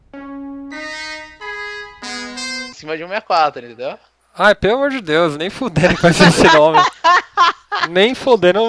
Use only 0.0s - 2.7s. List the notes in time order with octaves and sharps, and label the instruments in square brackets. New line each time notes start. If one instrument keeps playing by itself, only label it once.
[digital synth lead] C#4
[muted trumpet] D#4 [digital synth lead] B6
[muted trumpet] G#4 [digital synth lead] B5
[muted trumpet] G#3 [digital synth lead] B3
[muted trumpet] C5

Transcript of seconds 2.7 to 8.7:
cima de um 64, entendeu? Ai, pelo amor de Deus, nem fudendo com esse nome. nem fudendo eu